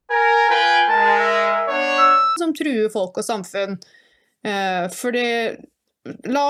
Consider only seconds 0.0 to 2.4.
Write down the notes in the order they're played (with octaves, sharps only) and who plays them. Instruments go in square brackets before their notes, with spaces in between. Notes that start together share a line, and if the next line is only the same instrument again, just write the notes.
[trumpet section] A#4 [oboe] G#5
[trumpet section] F4 B4 G5
[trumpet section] G#3 A#4 [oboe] A5
[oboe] E5
[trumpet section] B3 D4 C#5
[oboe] E6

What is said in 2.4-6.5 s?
som truer folk og samfunn. Eh, fordi La